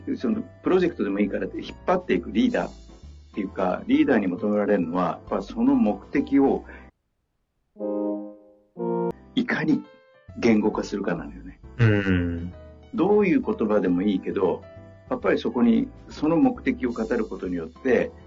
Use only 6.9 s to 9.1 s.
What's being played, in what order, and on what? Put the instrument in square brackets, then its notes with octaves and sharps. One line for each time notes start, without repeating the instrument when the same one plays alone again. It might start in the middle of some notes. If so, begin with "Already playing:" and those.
[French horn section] G#3 D#4 G4 C5
F3 A#3 F4 A#4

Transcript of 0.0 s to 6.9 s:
その、プロジェクトでもいいから引っ張っていくリーダーっていうか、リーダーに求められるのは、やっぱその目的を